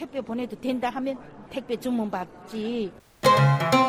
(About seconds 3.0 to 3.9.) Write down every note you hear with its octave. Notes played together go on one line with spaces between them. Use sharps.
G#2 G#3 C5
C#3
E3
C4